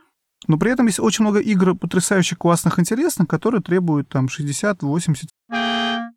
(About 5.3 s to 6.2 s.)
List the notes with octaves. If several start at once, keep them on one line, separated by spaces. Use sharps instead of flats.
A3 A#3 G#4 G5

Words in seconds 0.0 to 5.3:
Но при этом есть очень много игр потрясающих, классных, интересных, которые требуют там 60, 80,